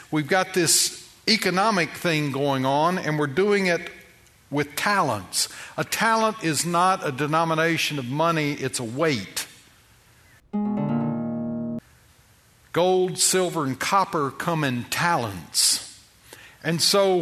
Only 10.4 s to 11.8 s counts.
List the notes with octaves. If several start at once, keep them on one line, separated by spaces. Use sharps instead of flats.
G#3
B2
D3
A#2
D#3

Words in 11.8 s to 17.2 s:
Gold, silver, and copper come in talents. And so